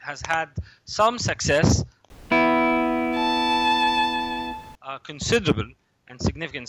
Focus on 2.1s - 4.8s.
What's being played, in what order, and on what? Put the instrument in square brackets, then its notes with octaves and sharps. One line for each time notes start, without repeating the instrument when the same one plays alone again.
[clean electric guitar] B3 E4
[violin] A5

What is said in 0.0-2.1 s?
has had some success,